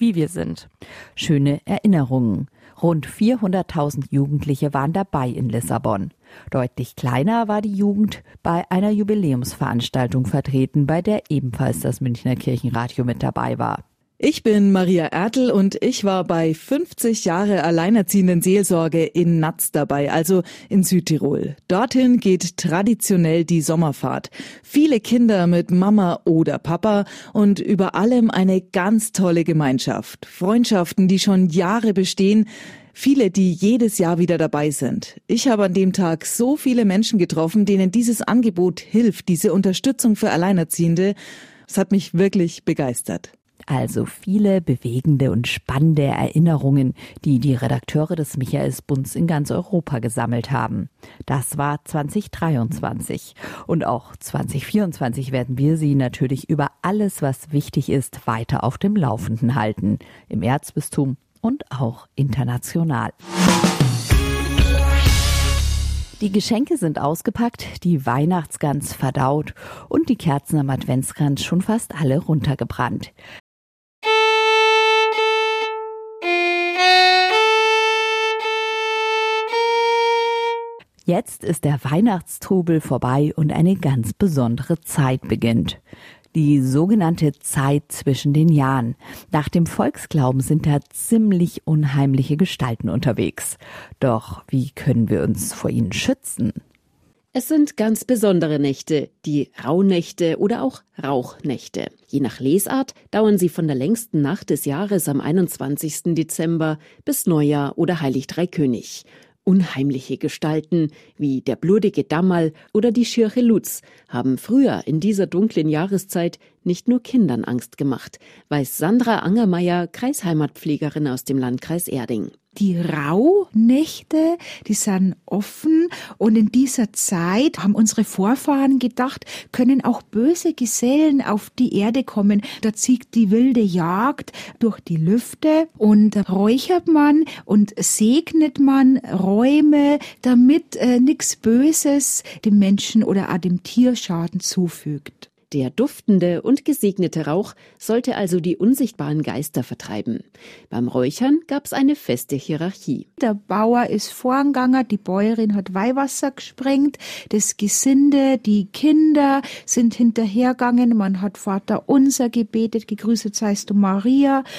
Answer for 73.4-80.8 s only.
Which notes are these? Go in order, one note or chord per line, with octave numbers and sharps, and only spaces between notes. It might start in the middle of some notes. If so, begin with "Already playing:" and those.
A4
A4
F4
F#4
A4
A4
A#4